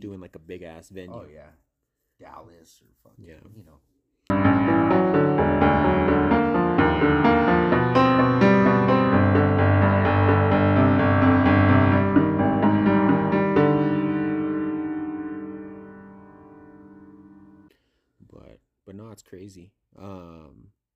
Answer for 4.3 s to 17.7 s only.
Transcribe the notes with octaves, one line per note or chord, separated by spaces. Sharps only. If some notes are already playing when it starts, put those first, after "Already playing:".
Already playing: A1 G2
A1
E3
F#3
D3
E1
D2
F#3
D3
A#3
F3
D#2
D3
A#3
F3
B2
C4
B2
G3
B2
C4
G1
D3
G1
G2
G1
D3
G1
C3
G1
F2
G1
C3
G3
D#3
G#1
G#2
G3
D#3
G3
D3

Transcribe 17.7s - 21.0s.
But but no, it's crazy. Um,